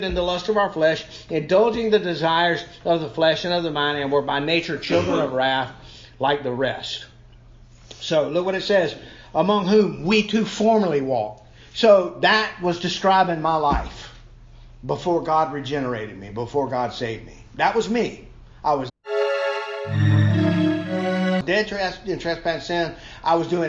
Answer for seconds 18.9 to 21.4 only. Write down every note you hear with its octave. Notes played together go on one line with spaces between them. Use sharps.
G#4 C#5 E5 A5 F6
G#2 D3 A6 A#6
F3 D#4 E5 G#6
F#3 C#5 F#5 F#6 B6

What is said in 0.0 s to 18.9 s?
in the lust of our flesh, indulging the desires of the flesh and of the mind, and were by nature children of wrath like the rest. So look what it says Among whom we too formerly walked. So that was describing my life before God regenerated me, before God saved me. That was me. I was